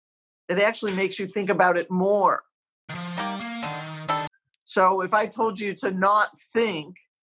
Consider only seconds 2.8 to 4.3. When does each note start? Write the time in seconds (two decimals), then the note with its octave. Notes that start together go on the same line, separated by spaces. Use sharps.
2.89 D#3
2.95 F3
3.17 D#3 G3 A#3
3.40 A#3
3.63 D3 D#3
4.08 D#3 G3 D4 A4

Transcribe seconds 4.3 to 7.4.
So if I told you to not think